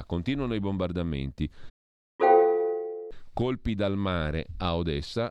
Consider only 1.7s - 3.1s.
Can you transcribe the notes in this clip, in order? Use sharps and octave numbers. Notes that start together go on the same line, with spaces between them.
F4 F#4 A4 C5 F5 G5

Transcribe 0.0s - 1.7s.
Continuano i bombardamenti,